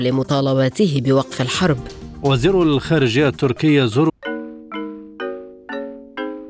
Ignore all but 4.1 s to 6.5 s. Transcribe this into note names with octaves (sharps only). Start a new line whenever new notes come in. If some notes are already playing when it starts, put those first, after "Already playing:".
A#3 D#4 A#4 C#5
G#3 D#4 A#4
C4 F#4 A#4 C#5
A#3 C#4 G#4 C#5
C4 D#4 G#4 C5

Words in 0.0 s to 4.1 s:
لمطالبته بوقف الحرب. وزير الخارجية التركي يزور